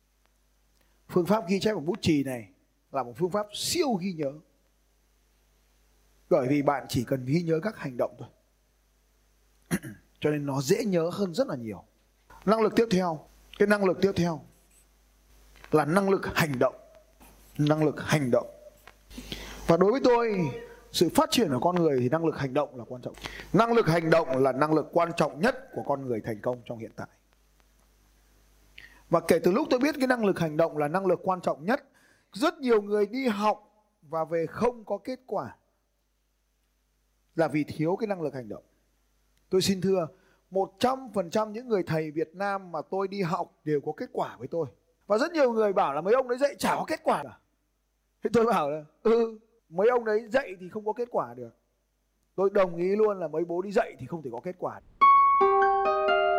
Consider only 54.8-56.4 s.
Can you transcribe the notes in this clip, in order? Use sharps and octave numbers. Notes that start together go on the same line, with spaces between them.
C#6
G4
G6
D#5
F5